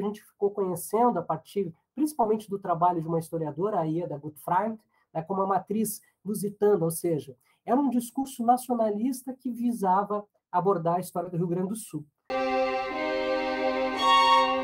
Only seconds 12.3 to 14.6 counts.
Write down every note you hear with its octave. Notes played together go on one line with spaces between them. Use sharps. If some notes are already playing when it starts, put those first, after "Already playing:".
Already playing: C4 G4
C4 D#4 G4
C4 G4 A#5 C#6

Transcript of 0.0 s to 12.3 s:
a gente ficou conhecendo a partir, principalmente do trabalho de uma historiadora, a Ieda Gutfreund, né, como uma matriz lusitana, ou seja, era um discurso nacionalista que visava abordar a história do Rio Grande do Sul.